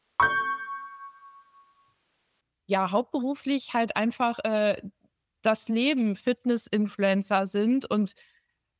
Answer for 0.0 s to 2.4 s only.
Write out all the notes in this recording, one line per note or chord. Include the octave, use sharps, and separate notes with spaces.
C#6 G6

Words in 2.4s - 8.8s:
ja hauptberuflich halt einfach äh, das Leben Fitness-Influencer sind und